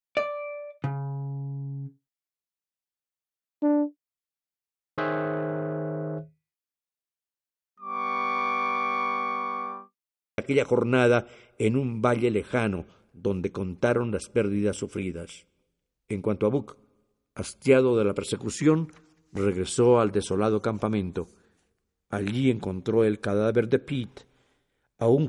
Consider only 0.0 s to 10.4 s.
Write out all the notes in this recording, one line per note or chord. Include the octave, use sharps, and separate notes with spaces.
D5
C#3
D4
D#3 G#4 C5 C#5 E5 F#6
G3 B3 C#6 D6